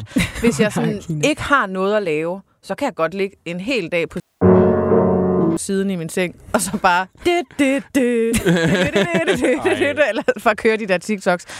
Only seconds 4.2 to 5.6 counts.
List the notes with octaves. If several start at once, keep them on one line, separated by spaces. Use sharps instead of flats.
F#1 F#2 F#3 A3
F#1 F#2 F#3 A3
E3